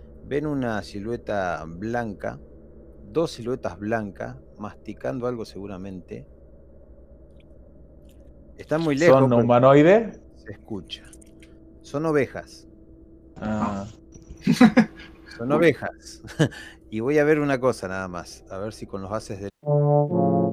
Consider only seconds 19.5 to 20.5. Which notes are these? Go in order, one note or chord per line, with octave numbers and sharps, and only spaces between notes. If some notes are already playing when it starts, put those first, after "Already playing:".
D3
A2 C#3 F3